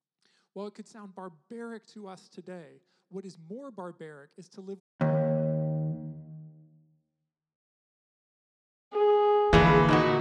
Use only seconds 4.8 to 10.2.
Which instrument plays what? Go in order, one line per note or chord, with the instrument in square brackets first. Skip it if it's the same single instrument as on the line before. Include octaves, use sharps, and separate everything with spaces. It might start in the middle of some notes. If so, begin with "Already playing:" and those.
[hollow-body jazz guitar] D#2
[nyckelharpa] G#4
[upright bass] D3 A#3 [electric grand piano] E3 [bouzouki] F3 G#3 B4
[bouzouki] A#2 E4 F#4 [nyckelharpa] D#4